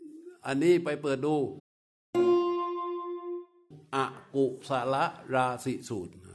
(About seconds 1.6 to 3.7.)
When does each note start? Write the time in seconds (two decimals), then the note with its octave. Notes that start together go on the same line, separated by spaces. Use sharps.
2.15 F4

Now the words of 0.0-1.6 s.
อันนี้ไปเปิดดู